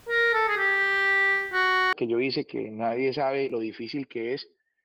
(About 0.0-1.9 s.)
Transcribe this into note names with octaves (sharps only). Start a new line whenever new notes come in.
A#4
A4
G#4
G4
F#4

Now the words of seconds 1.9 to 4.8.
que yo hice que nadie sabe lo difícil que es,